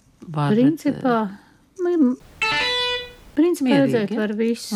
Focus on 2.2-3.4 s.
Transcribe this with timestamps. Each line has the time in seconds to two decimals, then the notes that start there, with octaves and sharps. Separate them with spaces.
2.43 A4
2.52 D4
2.60 B4